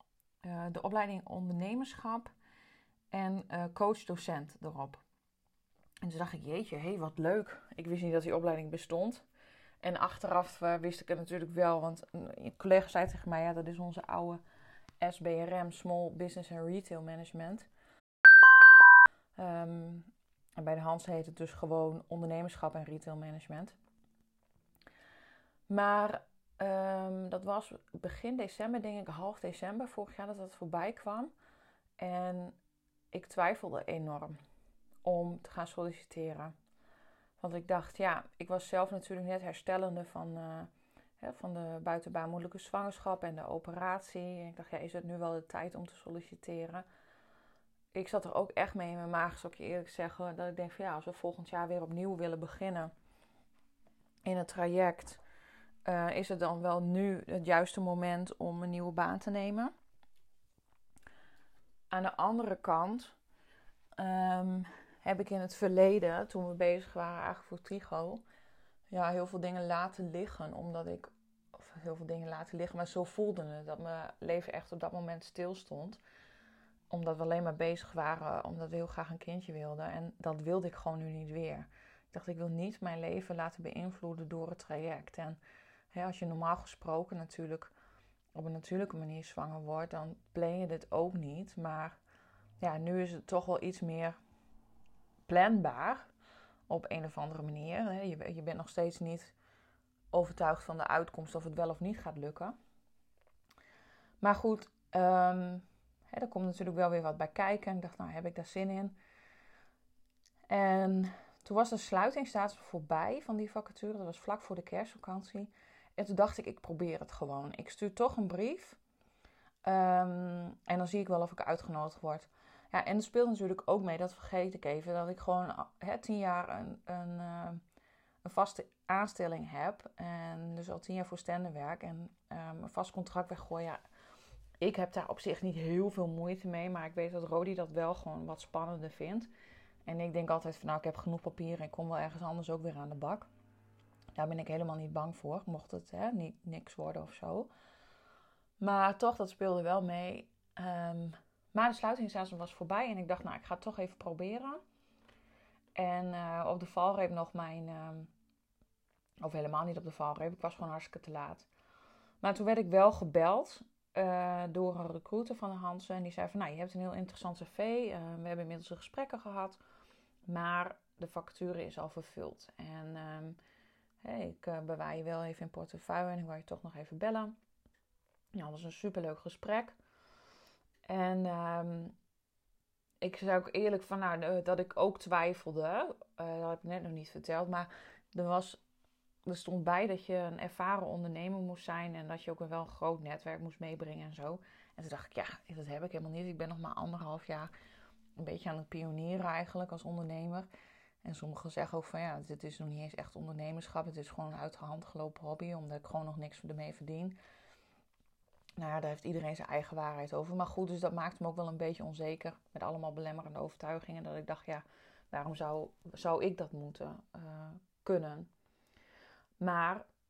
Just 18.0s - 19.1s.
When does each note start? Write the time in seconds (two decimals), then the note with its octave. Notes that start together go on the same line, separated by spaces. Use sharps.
18.25 G6
18.43 C6
18.62 G6
18.81 B5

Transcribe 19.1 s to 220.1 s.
Um, en bij de Hans heet het dus gewoon ondernemerschap en retail management. Maar um, dat was begin december, denk ik, half december vorig jaar dat dat voorbij kwam. En ik twijfelde enorm om te gaan solliciteren. Want ik dacht, ja, ik was zelf natuurlijk net herstellende van, uh, hè, van de buitenbaarmoedelijke zwangerschap en de operatie. En ik dacht, ja, is het nu wel de tijd om te solliciteren? Ik zat er ook echt mee in mijn maag, zal ik je eerlijk zeggen. Dat ik denk ja, als we volgend jaar weer opnieuw willen beginnen in het traject, uh, is het dan wel nu het juiste moment om een nieuwe baan te nemen? Aan de andere kant um, heb ik in het verleden, toen we bezig waren eigenlijk voor Trigo, ja, heel veel dingen laten liggen. Omdat ik, of heel veel dingen laten liggen, maar zo voelde het dat mijn leven echt op dat moment stil stond. Omdat we alleen maar bezig waren, omdat we heel graag een kindje wilden. En dat wilde ik gewoon nu niet weer. Ik dacht, ik wil niet mijn leven laten beïnvloeden door het traject. En als je normaal gesproken natuurlijk op een natuurlijke manier zwanger wordt, dan plan je dit ook niet. Maar ja, nu is het toch wel iets meer planbaar op een of andere manier. Je, je bent nog steeds niet overtuigd van de uitkomst of het wel of niet gaat lukken. Maar goed, um, hè, er komt natuurlijk wel weer wat bij kijken. Ik dacht, nou heb ik daar zin in? En toen was de sluitingsdatum voorbij van die vacature. Dat was vlak voor de kerstvakantie. En toen dacht ik, ik probeer het gewoon. Ik stuur toch een brief. Um, en dan zie ik wel of ik uitgenodigd word. Ja, en er speelt natuurlijk ook mee, dat vergeet ik even, dat ik gewoon tien jaar een, een, uh, een vaste aanstelling heb. En dus al tien jaar voor standen werk en een vast contract weggooien. Ja, ik heb daar op zich niet heel veel moeite mee, maar ik weet dat Rodi dat wel gewoon wat spannender vindt. En ik denk altijd van nou, ik heb genoeg papier en ik kom wel ergens anders ook weer aan de bak. Daar ben ik helemaal niet bang voor, mocht het hè, niet niks worden of zo. Maar toch, dat speelde wel mee. Um, maar de sluitingsdatum was voorbij en ik dacht, nou, ik ga het toch even proberen. En uh, op de valreep nog mijn. Uh, of helemaal niet op de valreep, ik was gewoon hartstikke te laat. Maar toen werd ik wel gebeld uh, door een recruiter van de Hansen. En die zei van, nou, je hebt een heel interessant cv. we hebben inmiddels gesprekken gehad. Maar de factuur is al vervuld. En um, hey, ik bewaar je wel even in portefeuille en ik wil je toch nog even bellen. Nou, dat was een superleuk gesprek. En um, ik zei ook eerlijk van, nou, dat ik ook twijfelde. Uh, dat heb ik net nog niet verteld. Maar er, was, er stond bij dat je een ervaren ondernemer moest zijn. En dat je ook wel een groot netwerk moest meebrengen en zo. En toen dacht ik, ja, dat heb ik helemaal niet. Ik ben nog maar anderhalf jaar een beetje aan het pionieren eigenlijk als ondernemer. En sommigen zeggen ook van, ja, dit is nog niet eens echt ondernemerschap. Het is gewoon een uit de hand gelopen hobby. Omdat ik gewoon nog niks ermee verdien. Nou ja, daar heeft iedereen zijn eigen waarheid over. Maar goed, dus dat maakte me ook wel een beetje onzeker. Met allemaal belemmerende overtuigingen. Dat ik dacht, ja, waarom zou, zou ik dat moeten uh, kunnen? Maar